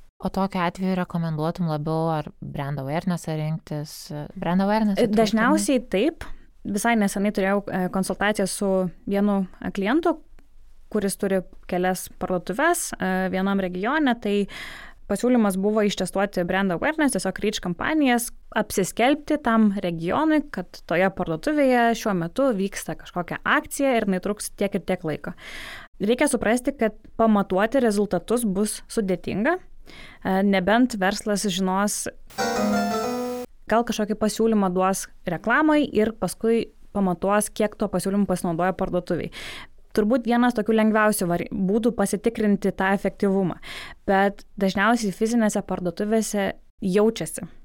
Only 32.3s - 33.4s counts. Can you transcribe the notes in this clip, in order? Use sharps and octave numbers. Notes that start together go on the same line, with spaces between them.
A#3 D4 A#4 B4 C#5 G5
G#2 B3 D#5 G#5
F5 A5
A3 A4
B3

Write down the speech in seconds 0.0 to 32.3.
O tokiu atveju rekomenduotum labiau ar brand awareness rinktis? Brand awareness? Dažniausiai taip. Visai nesenai turėjau e, konsultaciją su vienu klientu, kuris turi kelias parduotuves e, vienam regione, tai pasiūlymas buvo ištestuoti brand awareness, tiesiog reach kampanijas, apsiskelbti tam regionui, kad toje parduotuvėje šiuo metu vyksta kažkokia akcija ir jinai truks tiek ir tiek laiko. Reikia suprasti, kad pamatuoti rezultatus bus sudėtinga, e, nebent verslas žinos,